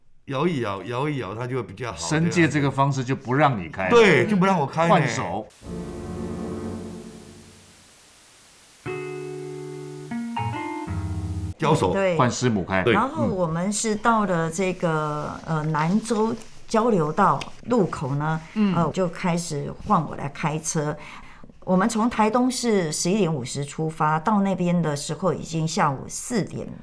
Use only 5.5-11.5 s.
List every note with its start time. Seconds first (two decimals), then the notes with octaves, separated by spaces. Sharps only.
5.61 F#1 D2 F3 A3
8.86 D3 F#4 G#4
10.11 A#3
10.37 G2 A#2 C#3 A4 G#5 A#5
10.53 D4 D#4 F4
10.87 E2 G2 D#3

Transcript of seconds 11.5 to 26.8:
交手，对。换师母开，对。然后我们是到了这个呃南州交流道路口呢，呃就开始换我来开车。我们从台东是十一点五十出发，到那边的时候已经下午四点